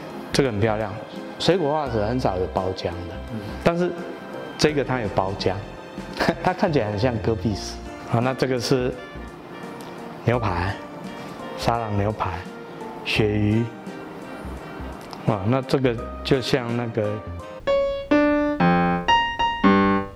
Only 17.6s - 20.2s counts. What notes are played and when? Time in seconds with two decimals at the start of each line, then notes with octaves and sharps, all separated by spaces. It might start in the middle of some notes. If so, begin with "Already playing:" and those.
17.67 C#5
18.11 D4
18.60 F2
19.08 A#5
19.39 A#5
19.64 G2